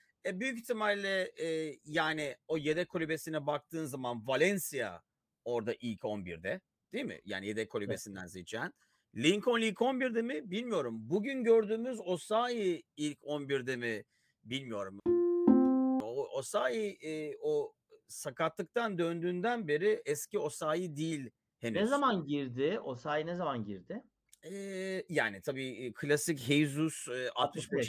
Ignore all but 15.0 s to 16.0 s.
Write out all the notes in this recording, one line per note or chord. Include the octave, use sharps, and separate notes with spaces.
F4
C4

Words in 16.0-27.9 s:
O Osayi e, o sakatlıktan döndüğünden beri eski Osayi değil henüz. Ne zaman girdi? O sahi ne zaman girdi? Ee, yani tabii e, klasik Jesus e, 65.